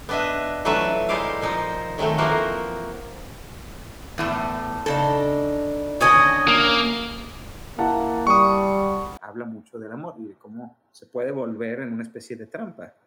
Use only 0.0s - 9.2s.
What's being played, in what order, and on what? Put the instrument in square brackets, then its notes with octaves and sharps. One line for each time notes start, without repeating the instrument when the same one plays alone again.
[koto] B3 D4 B4 D#5 E5
E3 F#3 A3 F4 B4 E5
G#3 D#4 E4 C5 D5 F5
A#2 F3 D#4 C5
D#3 F#3 G#3 A3 C4
E3 F3 A#3 F#4 A#4 C5
[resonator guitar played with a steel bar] E2 A2 A3
[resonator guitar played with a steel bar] C#3 A4 [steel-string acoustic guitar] D4 D#4
[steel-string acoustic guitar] D#2 D3 C#4 [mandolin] F#4 D#5 G#5
[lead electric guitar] A#3
[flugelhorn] A#3 [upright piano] E4 F#5 A5
[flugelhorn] G3 [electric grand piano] C#6 D#6